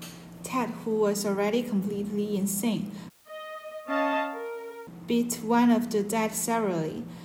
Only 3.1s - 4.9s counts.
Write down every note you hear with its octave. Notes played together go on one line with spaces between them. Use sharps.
D#5
C#4 D#5 F5 A5
A#4